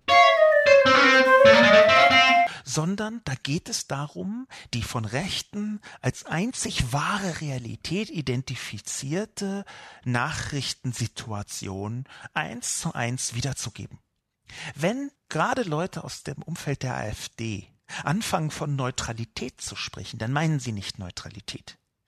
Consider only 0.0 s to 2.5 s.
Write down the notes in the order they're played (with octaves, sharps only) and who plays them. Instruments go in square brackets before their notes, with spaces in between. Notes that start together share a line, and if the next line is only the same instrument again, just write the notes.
[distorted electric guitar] C#5 [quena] F5
[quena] E5
D#5
D5
[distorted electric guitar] C5 [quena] C#5
[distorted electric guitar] C4 [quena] C5
[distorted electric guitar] C#4 [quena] B4
[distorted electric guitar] C4
[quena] C5
C5
C#5
[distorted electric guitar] A3
[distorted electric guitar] A#3 [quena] D5
[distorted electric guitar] G#3
[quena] D#5
[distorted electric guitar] A3
[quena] E5
[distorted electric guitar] C4
[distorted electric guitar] C#4 [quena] F5
[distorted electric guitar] C4 [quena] F5
[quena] F5